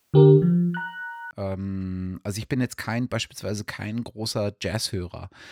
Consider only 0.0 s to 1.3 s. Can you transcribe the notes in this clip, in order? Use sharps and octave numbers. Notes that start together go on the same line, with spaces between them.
D3 G4 A#4
F3
A#5 F#6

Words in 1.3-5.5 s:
Ähm, also ich bin jetzt kein, beispielsweise kein großer Jazzhörer,